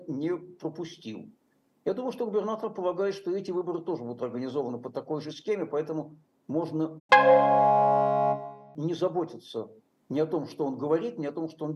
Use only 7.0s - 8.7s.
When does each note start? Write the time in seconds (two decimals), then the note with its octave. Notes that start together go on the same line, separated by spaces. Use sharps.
7.12 C#3 G#3 C#4 C5 G#5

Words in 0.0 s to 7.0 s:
не пропустил. Я думаю, что губернатор полагает, что эти выборы тоже будут организованы по такой же схеме, поэтому можно